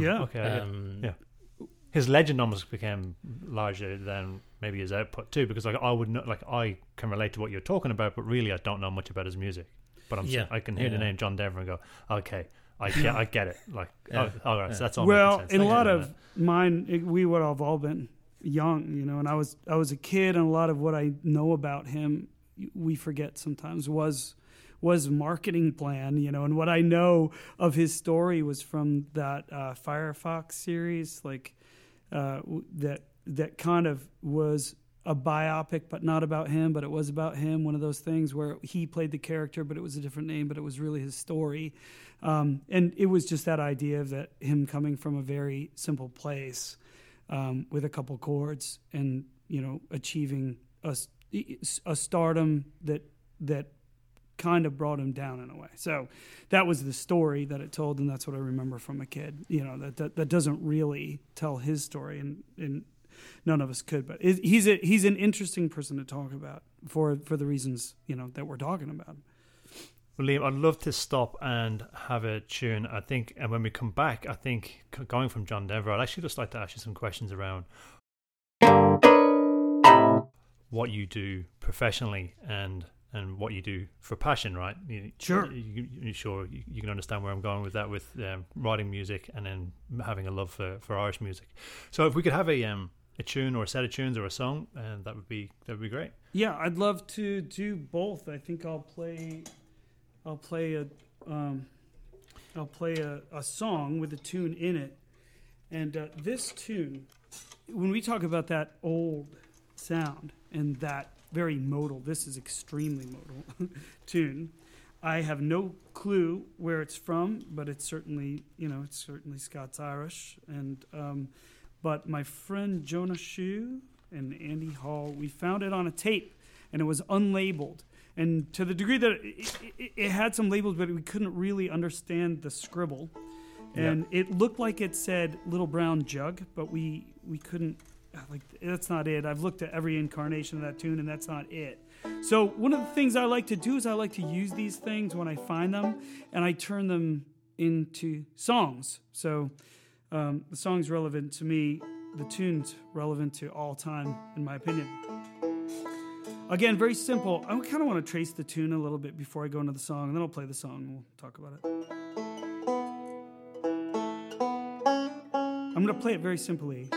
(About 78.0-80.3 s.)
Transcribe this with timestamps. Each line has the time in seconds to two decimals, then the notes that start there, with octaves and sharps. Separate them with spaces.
78.62 G2 D3 A#3
79.03 D4 A#4 B4 C#5 D#5
79.84 A2 C3 D#5 E5 A#5 B5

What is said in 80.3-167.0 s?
what you do professionally and and what you do for passion. Right? You, Sure. You, you sure you, you can understand where I'm going with that, with um, writing music and then having a love for, for Irish music. So, if we could have a um a tune or a set of tunes or a song, and that would be that would be great. Yeah, I'd love to do both. I think I'll play, I'll play a, um, I'll play a, a song with a tune in it, and uh, this tune, when we talk about that old sound and that very modal, this is extremely modal tune. I have no clue where it's from, but it's certainly, you know, it's certainly Scots Irish, and um, but my friend Jonah Shu and Andy Hall, we found it on a tape, and it was unlabeled. And to the degree that it, it, it had some labels, but we couldn't really understand the scribble, and it looked like it said "Little Brown Jug," but we we couldn't. Like that's not it. I've looked at every incarnation of that tune, and that's not it. So one of the things I like to do is I like to use these things when I find them, and I turn them into songs. So um, the song's relevant to me. The tune's relevant to all time, in my opinion. Again, very simple. I kind of want to trace the tune a little bit before I go into the song, and then I'll play the song and we'll talk about it. I'm going to play it very simply.